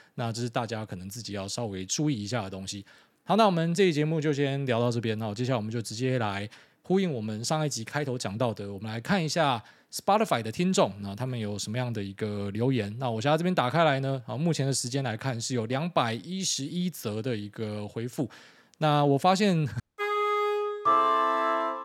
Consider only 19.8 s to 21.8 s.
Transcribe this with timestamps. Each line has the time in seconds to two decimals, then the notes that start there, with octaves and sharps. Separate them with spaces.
19.99 G#4
20.85 C4 E4 A4 D6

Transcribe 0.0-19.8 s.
那这是大家可能自己要稍微注意一下的东西。好，那我们这期节目就先聊到这边哦，接下来我们就直接来。呼应我们上一集开头讲到的，我们来看一下 Spotify 的听众，那他们有什么样的一个留言？那我现在这边打开来呢，啊，目前的时间来看是有两百一十一则的一个回复。那我发现